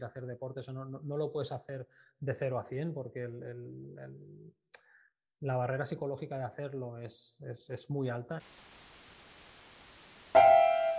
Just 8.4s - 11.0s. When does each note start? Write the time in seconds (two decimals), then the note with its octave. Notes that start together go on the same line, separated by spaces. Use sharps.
10.35 E5 F5 G5